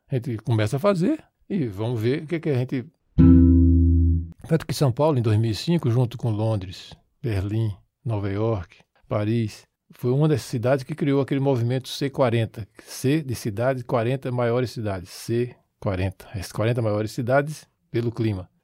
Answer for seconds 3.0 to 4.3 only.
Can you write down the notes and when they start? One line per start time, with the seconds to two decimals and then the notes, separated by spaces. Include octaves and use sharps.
3.18 E2 E3 C4 C#4